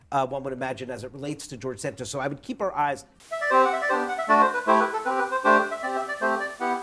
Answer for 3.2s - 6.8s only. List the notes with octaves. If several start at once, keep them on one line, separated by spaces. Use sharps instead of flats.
E5
D5
C4 G4 C5
F#5
E5
D5
B3 D4 G4 C5
F#5
E5
A3 D4 F#4 D5
C5
B4
A3 E4 G4 C5
B4
A4
C4 G4 B4
B4
C5
A3 D4 G4 C5
E5
C4 G4 D5
E5
D5
A3 C4 G4 C5
D5
B3 E4 G4 F#5